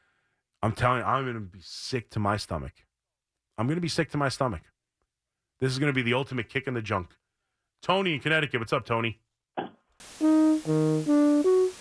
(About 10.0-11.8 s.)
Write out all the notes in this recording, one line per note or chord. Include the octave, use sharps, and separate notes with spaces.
D#4
D#3
D4
F#4